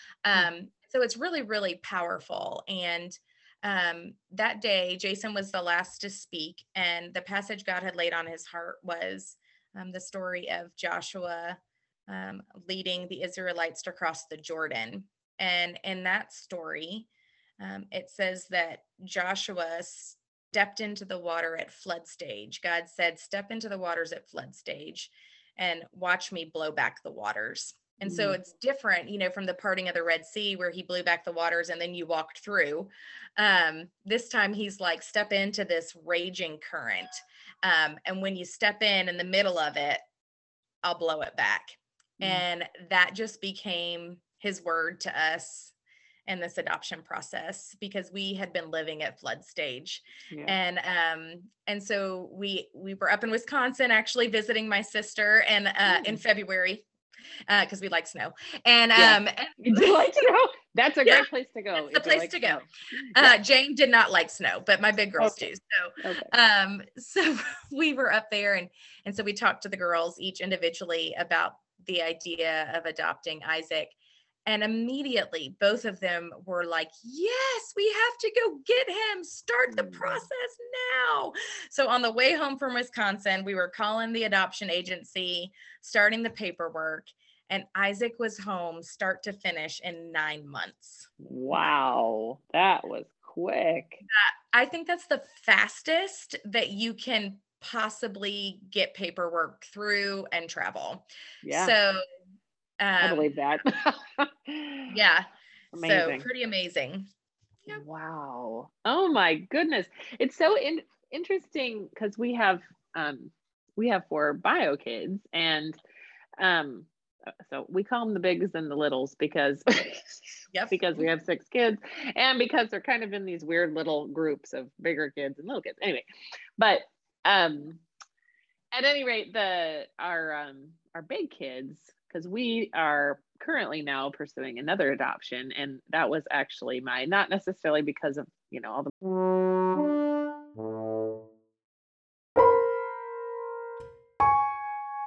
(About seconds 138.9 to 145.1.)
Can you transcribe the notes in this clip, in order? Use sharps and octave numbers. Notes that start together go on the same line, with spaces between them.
F#3
D4
A2
A#4 C5 B5 C6
G#5 C#6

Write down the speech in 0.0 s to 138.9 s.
hmm. um, so it's really, really powerful. And um, that day, Jason was the last to speak, and the passage God had laid on his heart was um, the story of Joshua um, leading the Israelites to cross the Jordan. And in that story, um, it says that Joshua stepped into the water at flood stage. God said, Step into the waters at flood stage and watch me blow back the waters. And so mm. it's different, you know, from the parting of the Red Sea where he blew back the waters and then you walked through. Um, this time he's like, step into this raging current. Um, and when you step in in the middle of it, I'll blow it back. Mm. And that just became his word to us in this adoption process because we had been living at flood stage yeah. and um and so we we were up in wisconsin actually visiting my sister and uh mm. in february because uh, we like snow. And yeah. um, you do like snow. That's a yeah, great place to go. The place like to go. Uh, Jane did not like snow, but my big girls okay. do. So, okay. um, so we were up there, and and so we talked to the girls each individually about the idea of adopting Isaac. And immediately, both of them were like, Yes, we have to go get him. Start the mm. process now. So, on the way home from Wisconsin, we were calling the adoption agency, starting the paperwork, and Isaac was home start to finish in nine months. Wow, that was quick. I think that's the fastest that you can possibly get paperwork through and travel. Yeah. So, um, I believe that. yeah. Amazing. So pretty amazing. Yep. Wow. Oh my goodness. It's so in- interesting because we have um we have four bio kids and um so we call them the bigs and the littles because yep. because we have six kids and because they're kind of in these weird little groups of bigger kids and little kids anyway but um at any rate the our um our big kids because we are currently now pursuing another adoption and that was actually my not necessarily because of you know all the